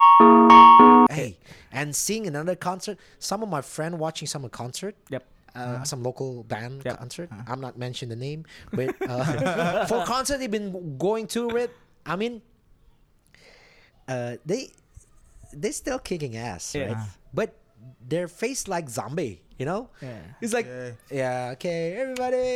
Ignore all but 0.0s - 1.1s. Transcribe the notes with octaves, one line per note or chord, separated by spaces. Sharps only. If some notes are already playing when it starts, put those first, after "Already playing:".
Already playing: A#5 C#6
A#3 E4 G#4
A#5 C#6
B3 D#4 G#4